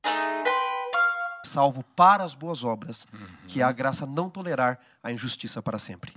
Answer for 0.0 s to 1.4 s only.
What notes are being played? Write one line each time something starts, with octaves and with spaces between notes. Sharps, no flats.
A3 C#4 D#4 G#4
B4 G5 B5 C6
F5 C#6 F6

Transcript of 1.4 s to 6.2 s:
salvo para as boas obras, uhum. que é a graça não tolerar a injustiça para sempre.